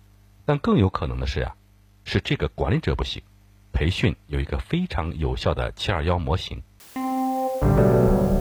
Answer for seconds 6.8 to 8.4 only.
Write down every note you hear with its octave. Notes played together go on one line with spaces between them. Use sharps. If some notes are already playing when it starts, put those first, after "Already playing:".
C4
A1 D3 G3
B2 F#3 G3 A3
D1